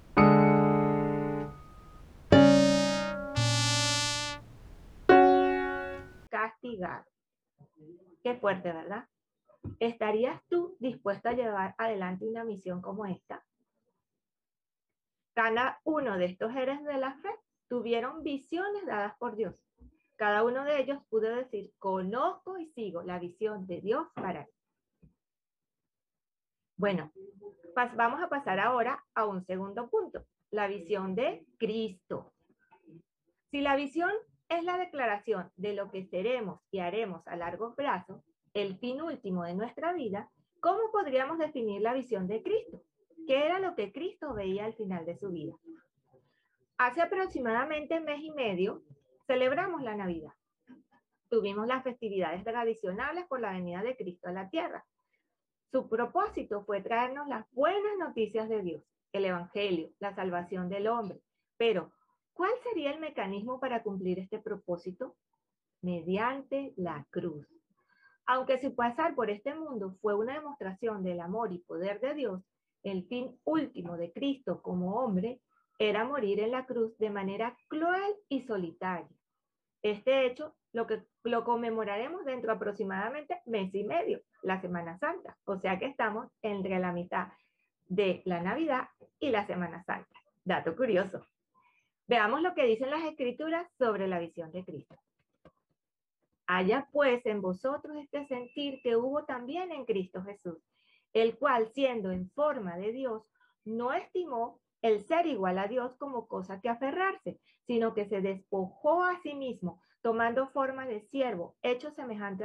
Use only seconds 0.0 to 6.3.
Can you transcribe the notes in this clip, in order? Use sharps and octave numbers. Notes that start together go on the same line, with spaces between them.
D3 G#3 D#6 C#7
C#3 G3 C4 C#4 D#4 D5
A#2 D4
C#4 F#4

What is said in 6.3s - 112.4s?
castigado. Qué fuerte, ¿verdad? ¿Estarías tú dispuesto a llevar adelante una misión como esta? Cada uno de estos seres de la fe tuvieron visiones dadas por Dios. Cada uno de ellos pudo decir, conozco y sigo la visión de Dios para mí. Bueno, vamos a pasar ahora a un segundo punto, la visión de Cristo. Si la visión es la declaración de lo que seremos y haremos a largo plazo, el fin último de nuestra vida, ¿cómo podríamos definir la visión de Cristo? ¿Qué era lo que Cristo veía al final de su vida? Hace aproximadamente mes y medio celebramos la Navidad. Tuvimos las festividades tradicionales por la venida de Cristo a la tierra. Su propósito fue traernos las buenas noticias de Dios, el Evangelio, la salvación del hombre. Pero, ¿cuál sería el mecanismo para cumplir este propósito? Mediante la cruz. Aunque su pasar por este mundo fue una demostración del amor y poder de Dios, el fin último de Cristo como hombre era morir en la cruz de manera cruel y solitaria. Este hecho lo, que, lo conmemoraremos dentro de aproximadamente mes y medio, la Semana Santa. O sea que estamos entre la mitad de la Navidad y la Semana Santa. Dato curioso. Veamos lo que dicen las escrituras sobre la visión de Cristo. Haya pues en vosotros este sentir que hubo también en Cristo Jesús, el cual siendo en forma de Dios, no estimó el ser igual a Dios como cosa que aferrarse, sino que se despojó a sí mismo, tomando forma de siervo, hecho semejante